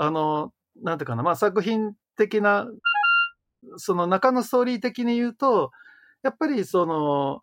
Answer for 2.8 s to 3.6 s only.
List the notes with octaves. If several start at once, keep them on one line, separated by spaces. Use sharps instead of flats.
F6
G#5
F6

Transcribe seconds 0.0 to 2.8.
あの、なんていうかな、まあ作品的な、